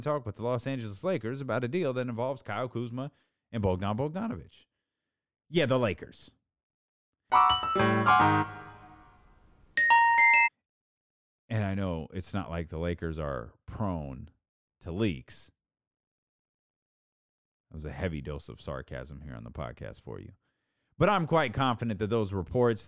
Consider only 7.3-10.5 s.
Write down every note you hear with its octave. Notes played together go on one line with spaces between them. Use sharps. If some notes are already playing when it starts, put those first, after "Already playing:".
F#5 A#5 B5 C#6 D6 E6
F#7
E6
A2 G3
F#5 G#5 C6 D6 F6
G#2 D#3
A#6
A#5
C7
E7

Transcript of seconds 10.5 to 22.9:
And I know it's not like the Lakers are prone to leaks. That was a heavy dose of sarcasm here on the podcast for you. But I'm quite confident that those reports